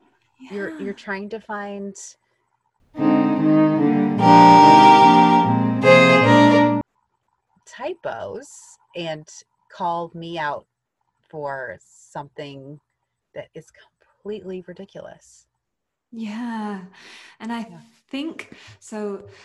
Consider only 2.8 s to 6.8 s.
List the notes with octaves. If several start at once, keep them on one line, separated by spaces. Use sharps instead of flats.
D3 G#3 C4 D#4
D#3 G#3 D#4
D3 G3 A#3
A#2 F3 G#3 D4 G4 A#4
C3 D#3 G#3
F3 A#3 D4
A#2 G#3 C4
C3 F3 A#3 G#4 C5
A#2 G#3 D4 A#4 D5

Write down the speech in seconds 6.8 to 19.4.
typos and called me out for something that is completely ridiculous. Yeah. And I yeah. think so.